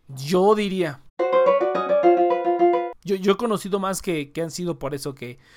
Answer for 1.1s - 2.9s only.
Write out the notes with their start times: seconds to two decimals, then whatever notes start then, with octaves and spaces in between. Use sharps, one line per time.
1.19 F#4 C5
1.32 C#4 C5
1.46 B4 C#5
1.60 F#4 D5
1.74 C#4 D#5
1.89 C#4 D5
2.03 F4 C5
2.17 F4
2.30 B4
2.44 F4
2.59 F4
2.73 B4